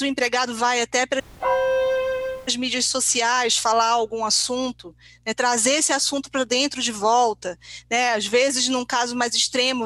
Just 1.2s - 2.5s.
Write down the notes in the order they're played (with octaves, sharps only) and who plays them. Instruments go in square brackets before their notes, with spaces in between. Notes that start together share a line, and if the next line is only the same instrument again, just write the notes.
[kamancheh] C5 [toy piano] F#5 B5 C6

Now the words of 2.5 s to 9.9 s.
as mídias sociais falar algum assunto, né? trazer esse assunto para dentro de volta, né? Às vezes, num caso mais extremo,